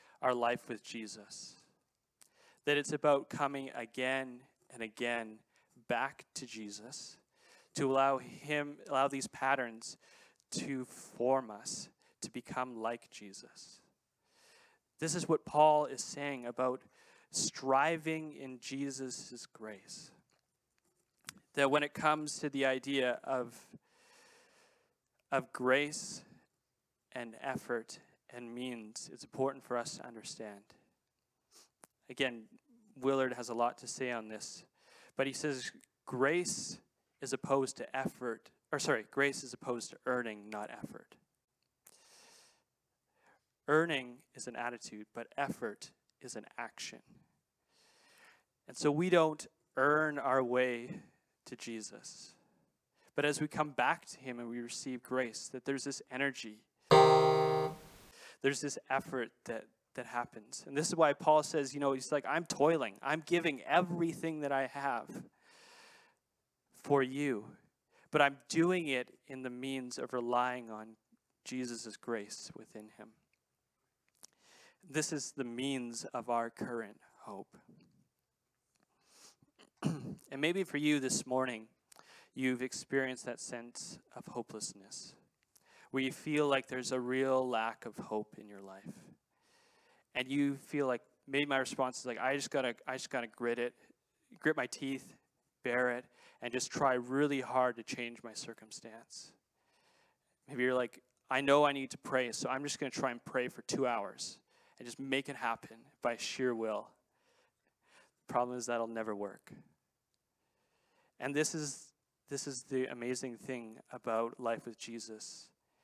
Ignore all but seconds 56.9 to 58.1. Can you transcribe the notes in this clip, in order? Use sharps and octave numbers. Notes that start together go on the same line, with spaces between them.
C3 D#3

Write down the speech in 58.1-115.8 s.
there's this effort that, that happens. And this is why Paul says, you know, he's like, I'm toiling, I'm giving everything that I have for you. But I'm doing it in the means of relying on Jesus' grace within Him. This is the means of our current hope. and maybe for you this morning, you've experienced that sense of hopelessness, where you feel like there's a real lack of hope in your life. And you feel like maybe my response is like, I just gotta, I just gotta grit it, grit my teeth, bear it, and just try really hard to change my circumstance. Maybe you're like, I know I need to pray, so I'm just gonna try and pray for two hours and just make it happen by sheer will. Problem is that'll never work. And this is this is the amazing thing about life with Jesus.